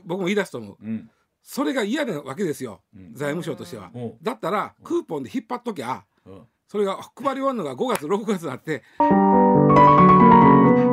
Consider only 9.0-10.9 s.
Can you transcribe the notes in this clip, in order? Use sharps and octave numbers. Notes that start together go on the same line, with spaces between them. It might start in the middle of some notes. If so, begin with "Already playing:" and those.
Already playing: D4 A#5
G3
B3
D3
C#6
D4 B5
C#6
F#3 C#6
C#6
A#3 B5
A#5
C#3 B5
B3